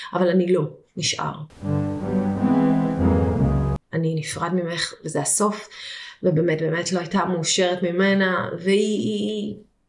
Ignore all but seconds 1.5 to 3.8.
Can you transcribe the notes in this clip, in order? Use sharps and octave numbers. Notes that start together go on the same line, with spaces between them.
G2 D3
G2 F#3 G3 B3
E3 G#3 B3 C4
F2 G#2 E3 F#3 G#3 A#3
C#2 F#2 C#3 G#3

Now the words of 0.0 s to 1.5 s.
אבל אני לא נשאר